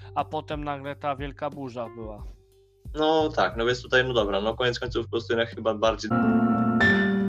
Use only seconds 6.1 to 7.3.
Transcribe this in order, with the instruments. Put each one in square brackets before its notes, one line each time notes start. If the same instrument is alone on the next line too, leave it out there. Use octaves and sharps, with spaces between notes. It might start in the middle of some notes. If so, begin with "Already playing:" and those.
Already playing: [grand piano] A#2 C4 E6 F6
A3
A#2
G3 A6